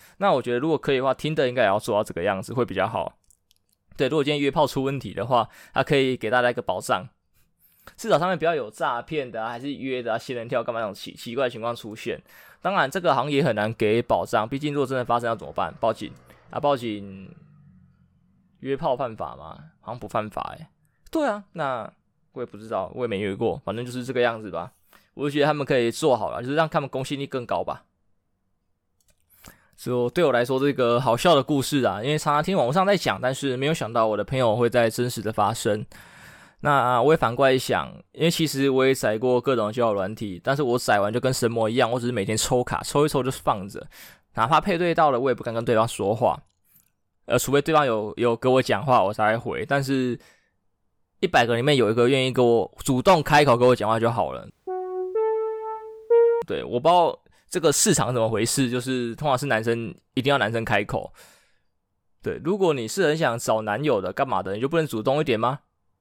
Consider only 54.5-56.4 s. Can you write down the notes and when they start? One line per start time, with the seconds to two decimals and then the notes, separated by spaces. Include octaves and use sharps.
54.67 F#4
55.15 A4
56.10 A#4